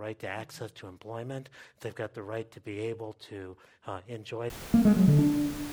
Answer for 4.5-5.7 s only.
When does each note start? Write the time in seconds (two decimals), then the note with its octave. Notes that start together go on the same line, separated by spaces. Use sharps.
4.74 A#3
4.85 G#3
4.96 F#3
5.07 D3
5.19 D4